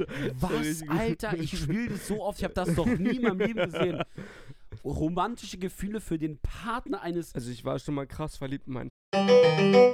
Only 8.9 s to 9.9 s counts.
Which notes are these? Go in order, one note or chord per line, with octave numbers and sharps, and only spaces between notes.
G3
B3
D#3
G3
B3